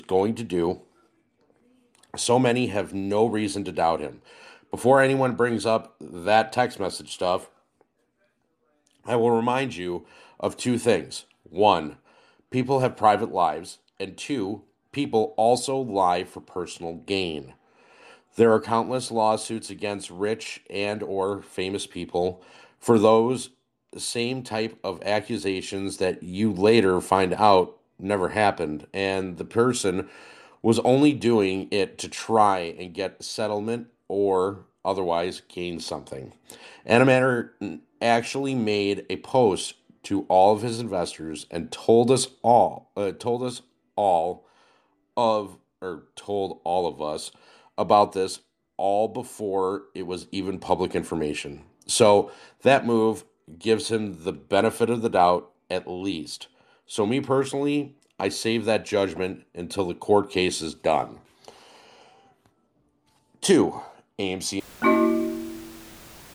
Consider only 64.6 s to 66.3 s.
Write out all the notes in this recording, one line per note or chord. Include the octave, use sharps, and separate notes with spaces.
A#3 C#4 E4 F#4 D#5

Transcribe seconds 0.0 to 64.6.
going to do. So many have no reason to doubt him. Before anyone brings up that text message stuff, I will remind you of two things. One, people have private lives, and two, people also lie for personal gain. There are countless lawsuits against rich and or famous people for those same type of accusations that you later find out never happened and the person was only doing it to try and get a settlement or otherwise gain something. Adam Aron actually made a post to all of his investors and told us all uh, told us all of or told all of us about this all before it was even public information. So that move gives him the benefit of the doubt at least. So me personally, I save that judgment until the court case is done. 2. AMC